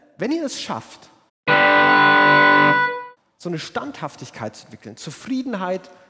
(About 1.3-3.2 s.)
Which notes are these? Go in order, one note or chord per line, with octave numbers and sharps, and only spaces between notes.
D3 G3 B4